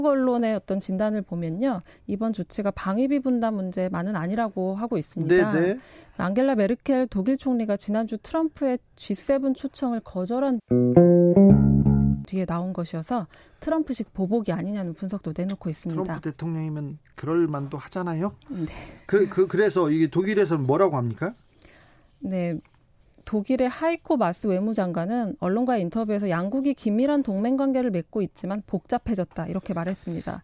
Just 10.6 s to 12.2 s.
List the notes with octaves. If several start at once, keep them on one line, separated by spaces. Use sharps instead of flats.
B2
F3
G3
C#2
C#2